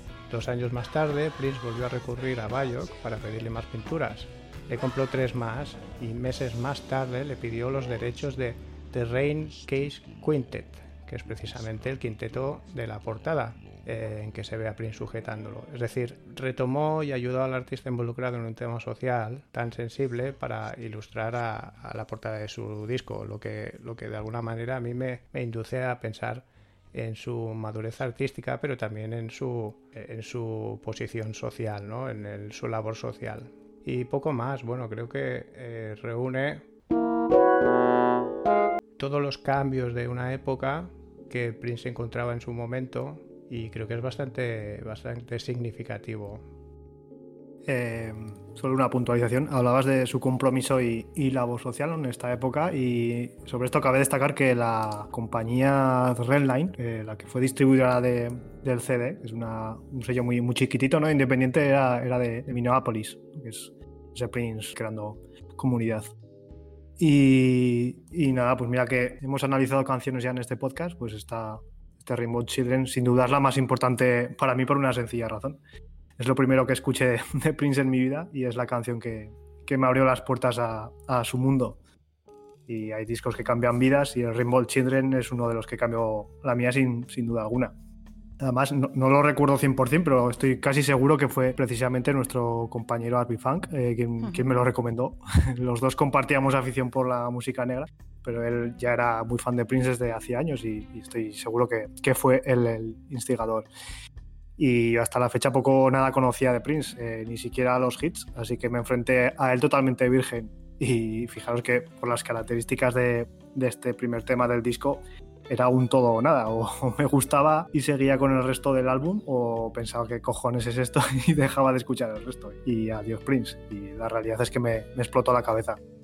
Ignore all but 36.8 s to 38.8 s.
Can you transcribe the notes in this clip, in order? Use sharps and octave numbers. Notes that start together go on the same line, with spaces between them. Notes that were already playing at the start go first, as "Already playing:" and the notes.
A#3 E4
E4 F#4 B4 C#5
B2 G4 A4
G#3 F5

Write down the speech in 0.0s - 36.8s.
Dos años más tarde, Prince volvió a recurrir a Bayok para pedirle más pinturas. Le compró tres más y meses más tarde le pidió los derechos de The Rain Case Quintet, que es precisamente el quinteto de la portada, eh, en que se ve a Prince sujetándolo. Es decir, retomó y ayudó al artista involucrado en un tema social tan sensible para ilustrar a, a la portada de su disco, lo que, lo que de alguna manera a mí me, me induce a pensar en su madurez artística, pero también en su, en su posición social, ¿no? en el- su labor social. Y poco más, bueno, creo que eh, reúne